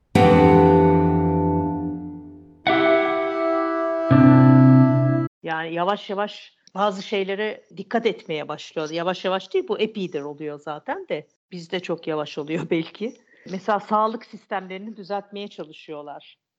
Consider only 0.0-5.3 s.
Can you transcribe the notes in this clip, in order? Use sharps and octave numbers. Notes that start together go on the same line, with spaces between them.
F2 E3 B3 D4 G4 F#5
E4 G4 E5 F#5
C3 D4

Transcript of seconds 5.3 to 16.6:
Yani yavaş yavaş bazı şeylere dikkat etmeye başlıyor. Yavaş yavaş değil bu epidir oluyor zaten de bizde çok yavaş oluyor belki. Mesela sağlık sistemlerini düzeltmeye çalışıyorlar.